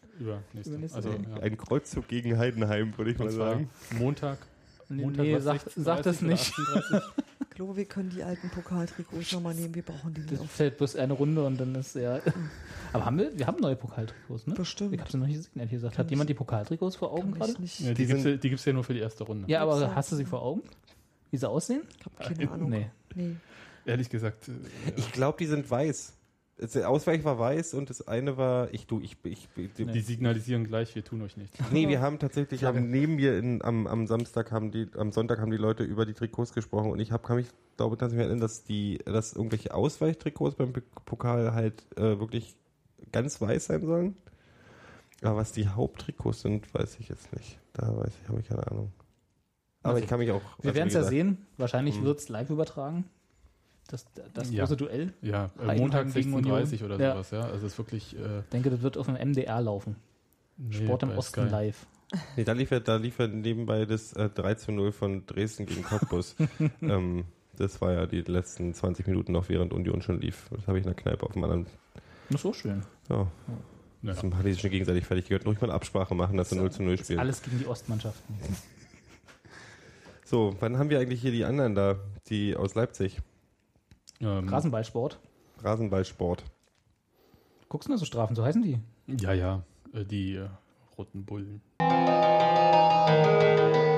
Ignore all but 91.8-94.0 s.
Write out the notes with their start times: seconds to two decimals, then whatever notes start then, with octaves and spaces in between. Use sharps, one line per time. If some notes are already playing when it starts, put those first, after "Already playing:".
Already playing: E3 C4
91.90 F3
92.07 D#4
92.23 F3
92.40 F3
92.56 D#4
92.73 D#4
92.90 D#4
93.07 A2 D#3
93.24 G#3
93.40 A2
93.57 A2
93.74 B3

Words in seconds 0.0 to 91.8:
Glaube, Über nächste. Übernächste also, ja. Ein Kreuzzug gegen Heidenheim, würde ich mal Und zwar sagen. Montag. Nee, Montag nee was, sag, 16:30 sag das nicht. 18:30? ich glaube, wir können die alten Pokaltrikots nochmal nehmen. Wir brauchen die nicht Das fällt bloß eine Runde und dann ist ja. Aber haben wir, wir haben neue Pokaltrikots, ne? Bestimmt. Ich habe sie noch nicht gesehen, ehrlich gesagt. Hat jemand die Pokaltrikots vor Augen Kann ich gerade? nicht. Ja, die Die gibt's sind- ja- die gibt es ja nur für die erste Runde. Ja, aber hast du sie vor Augen? Wie sie aussehen? Ich habe keine Ahnung. Nee. Nee. Ehrlich gesagt, äh, Ich glaube, die sind weiß. Das- Der Ausweich war weiß und das eine war, ich du, ich, ich, ich die signalisieren gleich, wir tun euch nichts. Nee, wir haben tatsächlich, haben neben mir in, am, am Samstag haben die, am Sonntag haben die Leute über die Trikots gesprochen und ich habe, kann mich, glaube ich, tatsächlich erinnern, dass die, dass irgendwelche Ausweichtrikots beim Pokal halt äh, wirklich ganz weiß sein sollen. Aber was die Haupttrikots sind, weiß ich jetzt nicht. Da weiß ich, habe ich keine Ahnung. Aber Also, ich kann mich auch. Wir also werden es ja sehen. Wahrscheinlich Mhm. wird's live übertragen. Das, das Ja. große Duell. Ja, äh, Heidenheim Montag gegen 16.30 Union. oder Ja. sowas, ja. Also es ist wirklich äh, Ich denke, das wird auf dem MDR laufen. nee, Sport im Osten Sky. live. Nee, da lief ja, da lief ja nebenbei das äh, 3 zu 0 von Dresden gegen Cottbus. ähm, das war ja die letzten 20 Minuten noch, während Union schon lief. Das habe ich in der Kneipe auf dem anderen. Das ist so schön. Ja. Ja. Das haben die sich schon gegenseitig fertig gehört. Ruhig mal eine Absprache machen, dass wir 0 zu 0 Das ist spielen. alles gegen die Ostmannschaften. So, wann haben wir eigentlich hier die anderen da? Die aus Leipzig. Ähm, Rasenballsport. Rasenballsport. Guckst du nur so Strafen, so heißen die? Ja, ja, äh, die äh, roten Bullen.